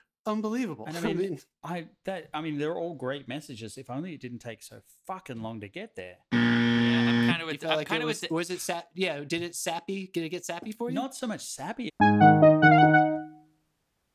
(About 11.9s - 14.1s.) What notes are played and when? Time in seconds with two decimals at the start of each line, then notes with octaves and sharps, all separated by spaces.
12.00 G#2 G#5
12.20 D#3 F#5
12.42 D#4 D#5
12.62 D#3 F#5
12.71 F5
12.78 F#5
12.82 D#4
12.93 F#5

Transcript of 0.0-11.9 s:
unbelievable. And I I mean, mean- i that i mean they're all great messages if only it didn't take so fucking long to get there Yeah, I'm kind of you with. felt I'm like kind it of was, with. was it sap? Yeah. Did it sappy? Did it get sappy for you? not so much sappy